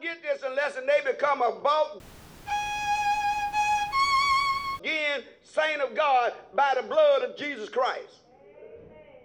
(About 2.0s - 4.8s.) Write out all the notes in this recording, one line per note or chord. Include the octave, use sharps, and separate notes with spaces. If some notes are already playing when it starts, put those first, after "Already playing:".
G#5
G#5
C#6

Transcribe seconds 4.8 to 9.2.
again saint of God by the blood of Jesus Christ.